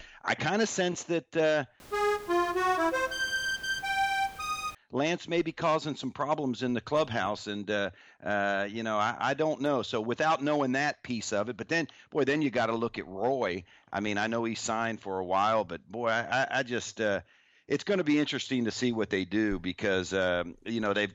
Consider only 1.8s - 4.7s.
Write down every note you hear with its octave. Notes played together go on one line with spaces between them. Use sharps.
G#4
F4
F#4
E4
C5
G6
G6
G5
D#6